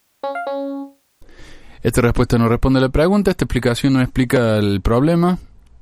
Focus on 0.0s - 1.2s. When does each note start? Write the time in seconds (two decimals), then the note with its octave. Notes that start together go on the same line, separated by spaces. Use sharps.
0.23 C#4
0.35 F5
0.47 C#4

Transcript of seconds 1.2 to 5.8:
Esta respuesta no responde a la pregunta, esta explicación no explica el problema.